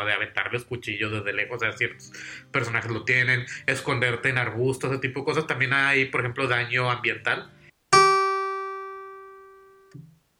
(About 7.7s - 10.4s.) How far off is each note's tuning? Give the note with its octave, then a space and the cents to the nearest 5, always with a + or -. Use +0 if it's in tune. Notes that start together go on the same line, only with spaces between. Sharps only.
G4 -20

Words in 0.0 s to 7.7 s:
De aventarles cuchillos desde lejos, o sea, ciertos personajes lo tienen, esconderte en arbustos, ese tipo de cosas. También hay, por ejemplo, daño ambiental.